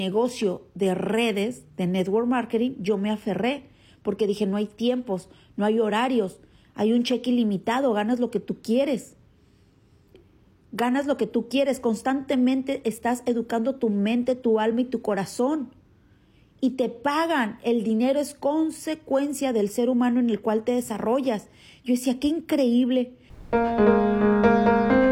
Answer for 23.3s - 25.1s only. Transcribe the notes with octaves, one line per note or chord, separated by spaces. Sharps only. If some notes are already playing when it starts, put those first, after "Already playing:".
A#3
G#3
A#3
G#3
A#3
A#3
C4